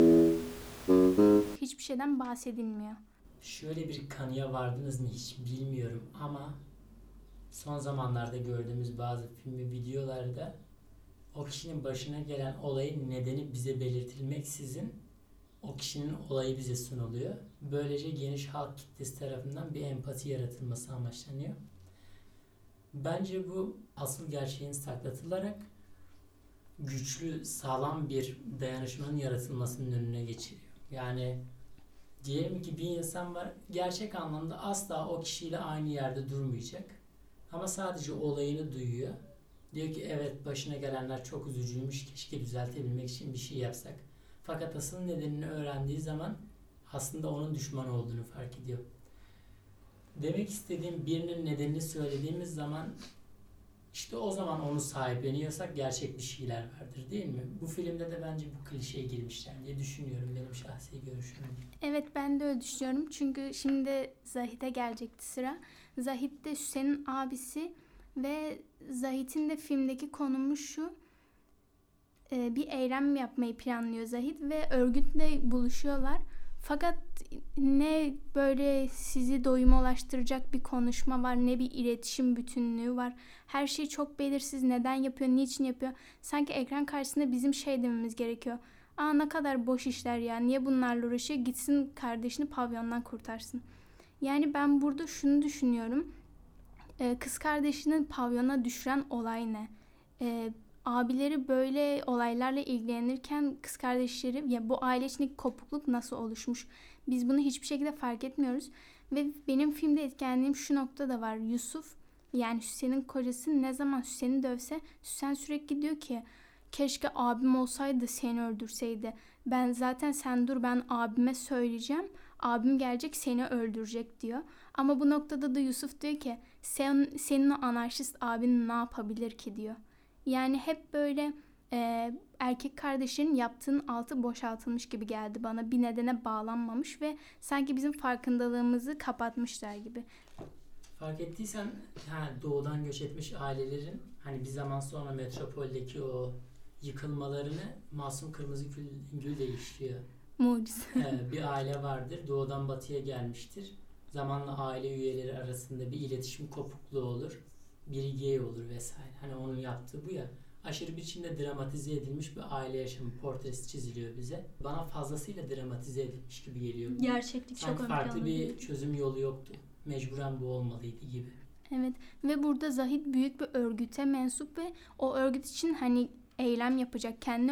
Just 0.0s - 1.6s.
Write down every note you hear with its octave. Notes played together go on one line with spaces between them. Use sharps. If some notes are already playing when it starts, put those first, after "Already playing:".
Already playing: E2
F#2
G#2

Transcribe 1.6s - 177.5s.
Hiçbir şeyden bahsedilmiyor. Şöyle bir kanıya vardınız mı hiç bilmiyorum ama son zamanlarda gördüğümüz bazı film ve videolarda o kişinin başına gelen olayın nedeni bize belirtilmeksizin o kişinin olayı bize sunuluyor. Böylece geniş halk kitlesi tarafından bir empati yaratılması amaçlanıyor. Bence bu asıl gerçeğin saklatılarak güçlü, sağlam bir dayanışmanın yaratılmasının önüne geçiriyor. Yani diyelim ki bir insan var gerçek anlamda asla o kişiyle aynı yerde durmayacak. Ama sadece olayını duyuyor Diyor ki evet başına gelenler çok üzücüymüş. Keşke düzeltebilmek için bir şey yapsak. Fakat asıl nedenini öğrendiği zaman aslında onun düşman olduğunu fark ediyor. Demek istediğim birinin nedenini söylediğimiz zaman İşte o zaman onu sahipleniyorsak gerçek bir şeyler vardır değil mi? Bu filmde de bence bu klişeye girmişler diye düşünüyorum benim şahsi görüşüm. Evet ben de öyle düşünüyorum. Çünkü şimdi Zahit'e gelecekti sıra. Zahit de Hüseyin'in abisi ve Zahit'in de filmdeki konumu şu. e, Bir eylem yapmayı planlıyor Zahit ve örgütle buluşuyorlar. Fakat ne böyle sizi doyuma ulaştıracak bir konuşma var ne bir iletişim bütünlüğü var. Her şey çok belirsiz. Neden yapıyor, niçin yapıyor? Sanki ekran karşısında bizim şey dememiz gerekiyor. Aa ne kadar boş işler ya. Niye bunlarla uğraşıyor? Gitsin kardeşini pavyondan kurtarsın. Yani ben burada şunu düşünüyorum. Ee, kız kardeşinin pavyona düşüren olay ne? Ee, abileri böyle olaylarla ilgilenirken kız kardeşleri ya bu aile içindeki kopukluk nasıl oluşmuş? Biz bunu hiçbir şekilde fark etmiyoruz. Ve benim filmde etkilendiğim şu nokta da var. Yusuf yani Hüseyin'in kocası ne zaman Hüseyin'i dövse Hüseyin sürekli diyor ki keşke abim olsaydı seni öldürseydi. Ben zaten sen dur ben abime söyleyeceğim. Abim gelecek seni öldürecek diyor. Ama bu noktada da Yusuf diyor ki sen, senin o anarşist abin ne yapabilir ki diyor. Yani hep böyle e, erkek kardeşinin yaptığın altı boşaltılmış gibi geldi bana. Bir nedene bağlanmamış ve sanki bizim farkındalığımızı kapatmışlar gibi. Fark ettiysen ha, doğudan göç etmiş ailelerin hani bir zaman sonra metropoldeki o yıkılmalarını Masum Kırmızı Gül, değiştiriyor. Mucize. Ee, bir aile vardır. Doğudan batıya gelmiştir. Zamanla aile üyeleri arasında bir iletişim kopukluğu olur. Biri gay olur vesaire. Hani onun yaptığı bu ya. Aşırı biçimde dramatize edilmiş bir aile yaşamı portresi çiziliyor bize. Bana fazlasıyla dramatize edilmiş gibi geliyor. Gerçeklik çok Sanki ön farklı bir çözüm yolu yoktu. Mecburen bu olmalıydı gibi. Evet ve burada Zahid büyük bir örgüte mensup ve o örgüt için hani eylem yapacak, kendini